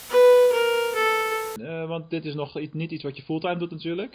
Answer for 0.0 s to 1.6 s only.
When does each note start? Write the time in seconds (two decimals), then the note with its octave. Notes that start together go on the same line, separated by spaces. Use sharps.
0.10 B4
0.52 A#4
0.95 A4